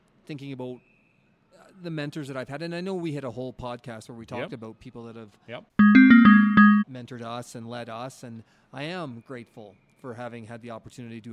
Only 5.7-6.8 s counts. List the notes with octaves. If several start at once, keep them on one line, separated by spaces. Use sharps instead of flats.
G#3
C4
A#3
G#3
G#3